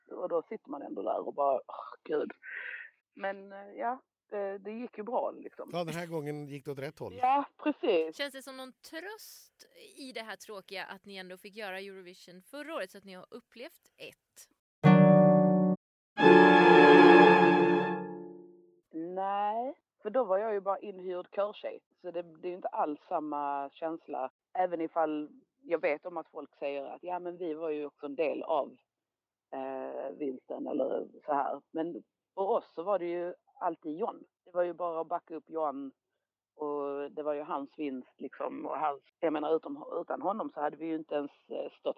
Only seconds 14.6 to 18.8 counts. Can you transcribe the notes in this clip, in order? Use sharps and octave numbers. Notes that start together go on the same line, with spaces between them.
D#3 F#3 D4
D3 F3 F#3 A#4 G#5 A5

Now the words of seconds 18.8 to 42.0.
Nej, för då var jag ju bara inhyrd körtjej. Så det, det är ju inte alls samma känsla. Även ifall jag vet om att folk säger att ja men vi var ju också en del av vinsten eller så här. Men för oss så var det ju alltid John. Det var ju bara att backa upp John och det var ju hans vinst liksom. Och hans, jag menar utom, utan honom så hade vi ju inte ens eh, stått